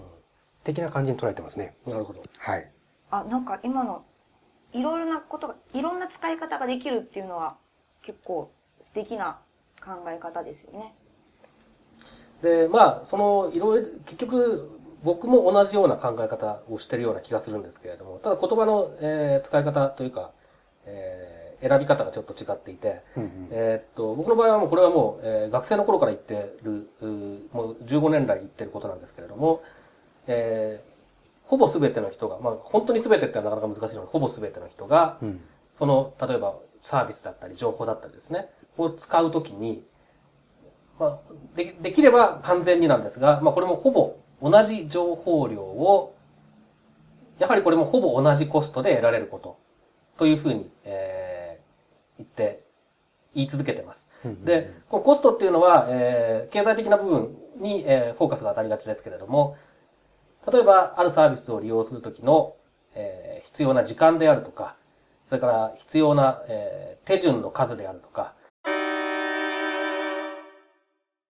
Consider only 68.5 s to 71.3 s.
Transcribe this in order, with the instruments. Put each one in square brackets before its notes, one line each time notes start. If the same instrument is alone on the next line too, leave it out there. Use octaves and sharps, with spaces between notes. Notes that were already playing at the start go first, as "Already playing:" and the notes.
[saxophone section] D#4 E4 F#4 G4 D5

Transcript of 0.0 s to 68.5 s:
的な感じに捉えてますね。なるほど。はい。あ、なんか今のいろいろなことが、いろんな使い方ができるっていうのは結構素敵な考え方ですよね。で、まあ、その、いろいろ、結局、僕も同じような考え方をしてるような気がするんですけれども、ただ言葉の、えー使い方というか、えー選び方がちょっと違っていて、うんうん。えーっと、僕の場合はもうこれはもう、えー学生の頃から言ってる、もう15年来言ってることなんですけれども、えーほぼ全ての人が、まあ本当に全てってなかなか難しいので、ほぼ全ての人が、うん。その、例えばサービスだったり情報だったりですね、を使うときに、まあ、でできれば完全になんですが、まあこれもほぼ同じ情報量を、やはりこれもほぼ同じコストで得られること、というふうに、えー言って、言い続けてます。で、このコストっていうのは、えー経済的な部分に、えーフォーカスが当たりがちですけれども、例えば、あるサービスを利用するときの、えー必要な時間であるとか、それから必要な、えー手順の数であるとか、